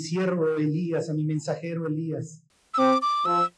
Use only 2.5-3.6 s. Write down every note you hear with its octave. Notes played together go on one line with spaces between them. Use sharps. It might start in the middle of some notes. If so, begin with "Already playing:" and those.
E6
C4 D6
D6
F3 E6